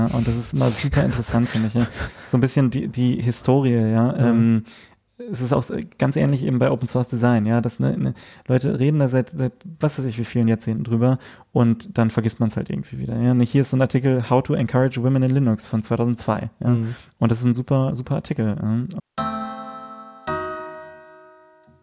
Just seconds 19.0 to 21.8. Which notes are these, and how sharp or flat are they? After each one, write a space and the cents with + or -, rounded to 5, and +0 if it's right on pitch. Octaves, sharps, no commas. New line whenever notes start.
A3 +0 C4 +0
D#4 +20 F#4 +0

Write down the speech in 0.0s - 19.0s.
Und das ist immer super interessant, finde ich. Ja? So ein bisschen die, die Historie, ja. Mhm. Ähm, es ist auch ganz ähnlich eben bei Open Source Design, ja, dass ne, ne, Leute reden da seit, seit was weiß ich wie vielen Jahrzehnten drüber und dann vergisst man es halt irgendwie wieder. Ja. Und hier ist so ein Artikel How to Encourage Women in Linux von 2002. Ja. Mhm. Und das ist ein super super Artikel. Ja.